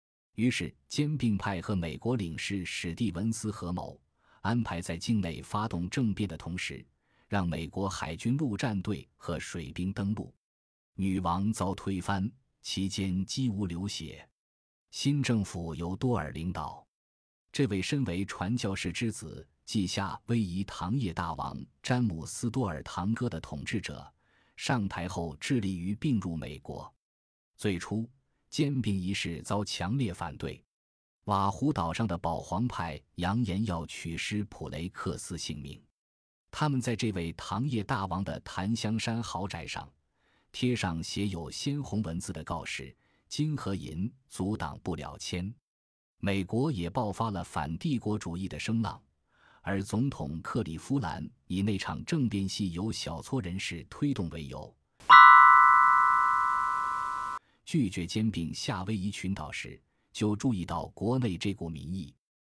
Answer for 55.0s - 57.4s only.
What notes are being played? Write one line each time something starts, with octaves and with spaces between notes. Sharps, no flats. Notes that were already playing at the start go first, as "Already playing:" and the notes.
B5 C6 D6 E6 F#6 B6